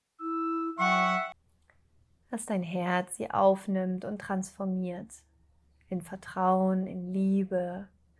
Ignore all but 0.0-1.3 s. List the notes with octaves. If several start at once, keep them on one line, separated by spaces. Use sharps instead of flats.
E4 E6
F#3 E5 F#5 G5 C#6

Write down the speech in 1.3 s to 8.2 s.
Dass dein Herz sie aufnimmt und transformiert in Vertrauen, in Liebe,